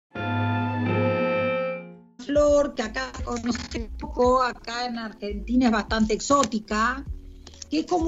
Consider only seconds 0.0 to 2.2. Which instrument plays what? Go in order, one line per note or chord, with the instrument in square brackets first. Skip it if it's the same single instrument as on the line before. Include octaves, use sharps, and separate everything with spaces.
[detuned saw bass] G#2 [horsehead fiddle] B3 A5 [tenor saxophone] F4
[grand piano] F3 A#3 G#4 [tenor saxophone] C4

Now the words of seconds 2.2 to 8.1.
flor que acá conoce poco, acá en Argentina es bastante exótica, que es como